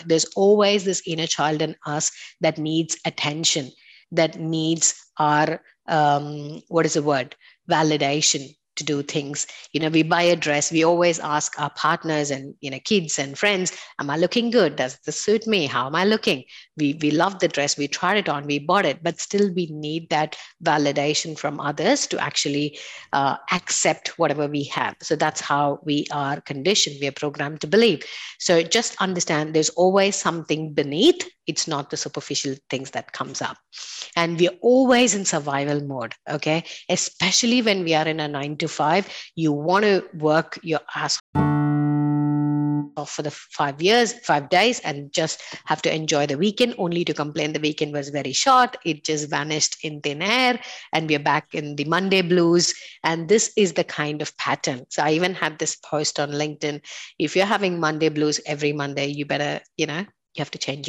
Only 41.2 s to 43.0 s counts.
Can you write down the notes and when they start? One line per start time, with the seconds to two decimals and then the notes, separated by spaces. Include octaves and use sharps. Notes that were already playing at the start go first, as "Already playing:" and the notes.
41.35 D3 A3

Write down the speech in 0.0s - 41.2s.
There's always this inner child in us that needs attention, that needs our, um, what is the word? Validation to do things. You know we buy a dress we always ask our partners and you know kids and friends am i looking good? Does this suit me? How am i looking? We we love the dress we tried it on we bought it but still we need that validation from others to actually uh, accept whatever we have. So that's how we are conditioned we are programmed to believe. So just understand there's always something beneath it's not the superficial things that comes up. And we're always in survival mode okay? Especially when we are in a 9 to 5 you want to work your ass